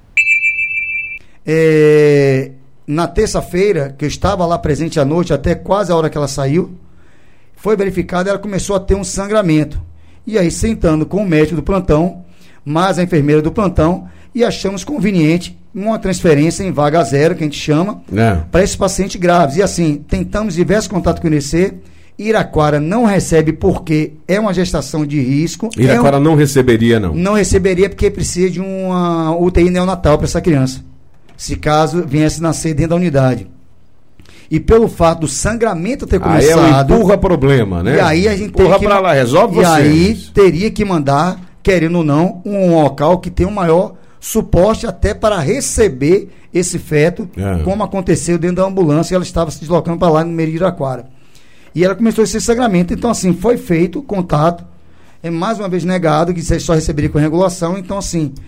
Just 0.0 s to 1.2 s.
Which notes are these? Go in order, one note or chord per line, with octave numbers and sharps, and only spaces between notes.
D7 E7